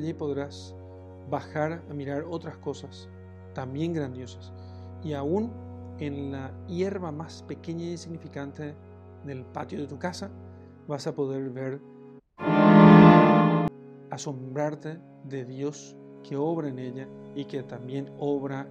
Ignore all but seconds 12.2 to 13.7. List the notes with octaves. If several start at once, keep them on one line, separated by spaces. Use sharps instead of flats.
D#3 E3 G#3 A3 D4 F4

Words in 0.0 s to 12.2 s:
allí podrás bajar a mirar otras cosas también grandiosas. Y aún en la hierba más pequeña y insignificante del patio de tu casa, vas a poder ver,